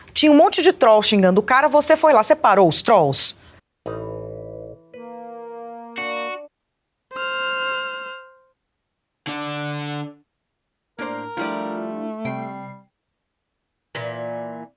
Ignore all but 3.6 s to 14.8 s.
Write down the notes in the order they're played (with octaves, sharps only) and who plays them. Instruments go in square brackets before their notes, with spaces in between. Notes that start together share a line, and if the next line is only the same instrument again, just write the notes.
[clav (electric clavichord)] A1 D#4 [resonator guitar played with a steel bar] E3
[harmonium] A#3 [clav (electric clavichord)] B4
[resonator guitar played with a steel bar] D4 [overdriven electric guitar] F#4
[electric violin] C5 F6
[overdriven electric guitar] D3 D4
[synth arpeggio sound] A2 D4 [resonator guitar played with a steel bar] A#3 C5 [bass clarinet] A#4
[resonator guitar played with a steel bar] F3 G3 D5 [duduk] A3 [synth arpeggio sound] D4 E4 F4
[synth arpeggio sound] C3 C7 [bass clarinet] G3 [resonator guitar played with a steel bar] G5
[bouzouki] A#2 E3